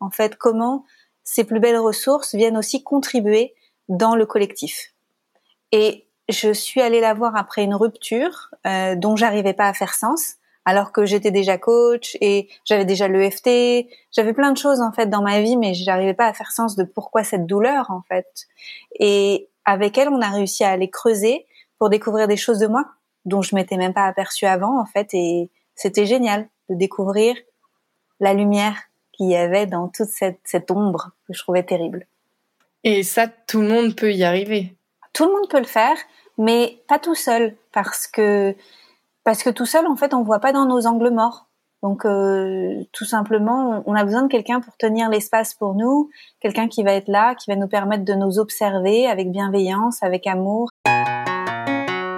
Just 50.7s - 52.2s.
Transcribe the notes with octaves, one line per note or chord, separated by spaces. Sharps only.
B2 G#5
B2
F#3
A#2
C#4
F#3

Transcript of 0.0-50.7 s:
En fait, comment ces plus belles ressources viennent aussi contribuer dans le collectif. Et je suis allée la voir après une rupture euh, dont j'arrivais pas à faire sens alors que j'étais déjà coach et j'avais déjà l'EFT, j'avais plein de choses en fait dans ma vie, mais j'arrivais pas à faire sens de pourquoi cette douleur en fait. Et avec elle, on a réussi à aller creuser pour découvrir des choses de moi dont je m'étais même pas aperçue avant en fait, et c'était génial de découvrir la lumière qu'il y avait dans toute cette, cette ombre que je trouvais terrible. Et ça, tout le monde peut y arriver. Tout le monde peut le faire, mais pas tout seul, parce que parce que tout seul, en fait, on voit pas dans nos angles morts. Donc, euh, tout simplement, on a besoin de quelqu'un pour tenir l'espace pour nous, quelqu'un qui va être là, qui va nous permettre de nous observer avec bienveillance, avec amour,